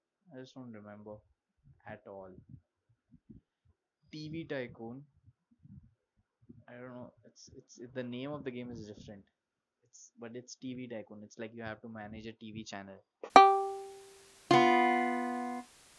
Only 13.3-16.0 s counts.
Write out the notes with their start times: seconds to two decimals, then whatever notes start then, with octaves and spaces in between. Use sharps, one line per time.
13.36 G4
14.51 B3 F4